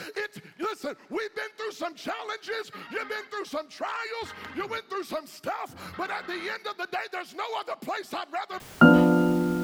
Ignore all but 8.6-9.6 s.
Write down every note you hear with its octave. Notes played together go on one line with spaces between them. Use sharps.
F3 B3 D4 F6